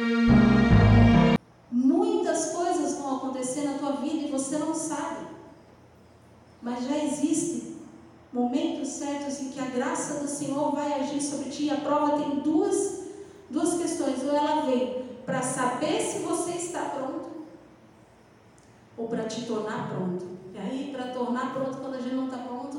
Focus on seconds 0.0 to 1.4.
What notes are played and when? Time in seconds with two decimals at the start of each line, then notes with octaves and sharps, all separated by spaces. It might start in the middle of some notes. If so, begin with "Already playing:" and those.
Already playing: A#3 A#4
0.28 C2 C3 E3 G#3 A#3 A#4
0.71 G#1 G#2 E3 G3
1.13 E3 G3